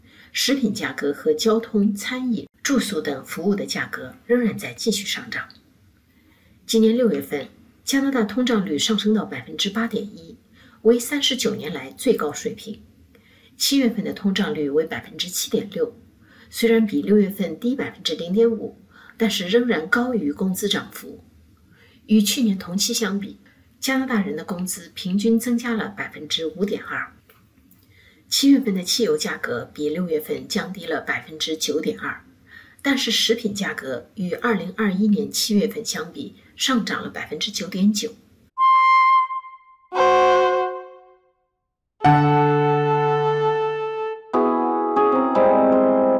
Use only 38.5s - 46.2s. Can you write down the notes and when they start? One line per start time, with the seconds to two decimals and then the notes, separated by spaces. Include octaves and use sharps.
38.59 C6
39.94 F#4 C5
42.04 D3 A4 F#5 A5
44.33 B3 E4 F#4 G#4
44.96 C#4 G#4
45.12 C4 A#4
45.35 G3 G#3 C4
45.72 C5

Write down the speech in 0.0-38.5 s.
食品价格和交通、餐饮、住宿等服务的价格仍然在继续上涨。今年六月份，加拿大通胀率上升到百分之八点一。为三十九年来最高水平，七月份的通胀率为百分之七点六，虽然比六月份低百分之零点五，但是仍然高于工资涨幅。与去年同期相比，加拿大人的工资平均增加了百分之五点二。七月份的汽油价格比六月份降低了百分之九点二，但是食品价格与二零二一年七月份相比上涨了百分之九点九。